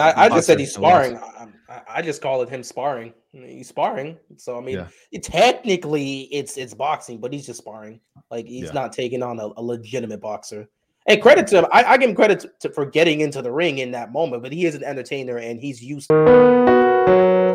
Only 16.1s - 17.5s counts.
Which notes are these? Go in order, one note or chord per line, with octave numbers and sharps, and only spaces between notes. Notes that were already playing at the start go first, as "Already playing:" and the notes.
Already playing: D#3 A#4
B3 B4
F#4
F#3